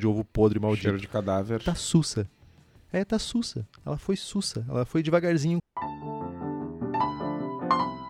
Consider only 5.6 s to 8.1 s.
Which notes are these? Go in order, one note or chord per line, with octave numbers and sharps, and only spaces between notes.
B5
D2 A5
D3 A3
F2
D3 G3 B3 D4
E2
B2 G3 D4
A5
D2 B5
D3 F3 A3 D4
C3
F3 B3 D4
C6
C2 B5